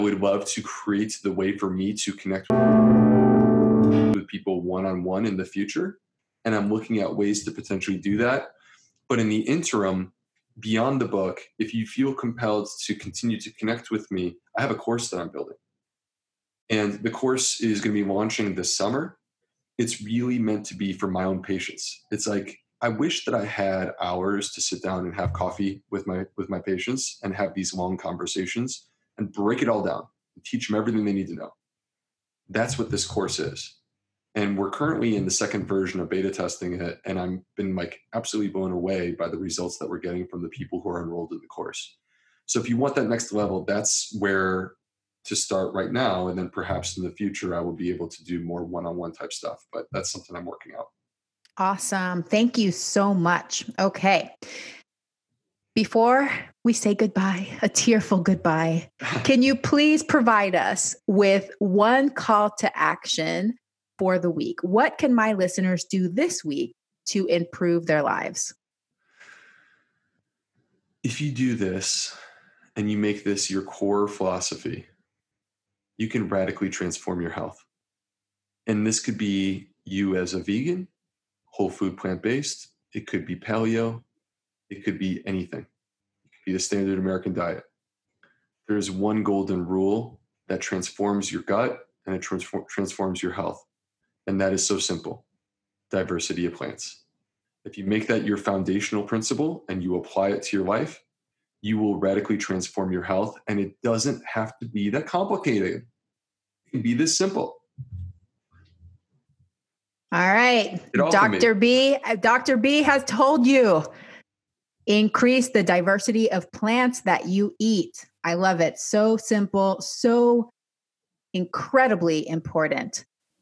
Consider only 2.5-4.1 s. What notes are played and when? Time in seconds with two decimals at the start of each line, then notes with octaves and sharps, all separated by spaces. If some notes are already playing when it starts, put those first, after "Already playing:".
Already playing: B2 A3 G4
2.67 D4
2.89 B2
3.12 G4
3.34 A3
3.57 D4
3.79 A2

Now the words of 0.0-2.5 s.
would love to create the way for me to connect